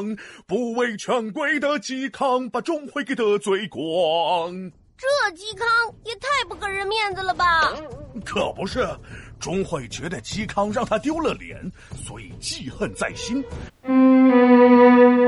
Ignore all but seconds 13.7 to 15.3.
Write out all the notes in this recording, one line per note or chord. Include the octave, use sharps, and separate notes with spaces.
C4
B3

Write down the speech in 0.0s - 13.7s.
不畏权贵的嵇康，把钟会给得罪光。这嵇康也太不给人面子了吧？可不是，钟会觉得嵇康让他丢了脸，所以记恨在心。